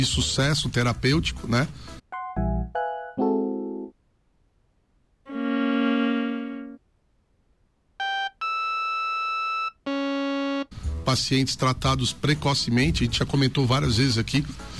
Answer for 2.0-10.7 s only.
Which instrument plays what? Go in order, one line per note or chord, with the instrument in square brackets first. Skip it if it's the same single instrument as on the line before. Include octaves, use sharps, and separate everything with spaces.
[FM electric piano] F#5 C6
A#1 E3 G3 E5 F#5 G#5
B4 E5 F5 G#5 F#6
G#3 C4 E4 F#4 G#4 A4
[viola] A#3 C#4
[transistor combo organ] G5
E6
C#4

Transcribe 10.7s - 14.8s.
Pacientes tratados precocemente, a gente já comentou várias vezes aqui,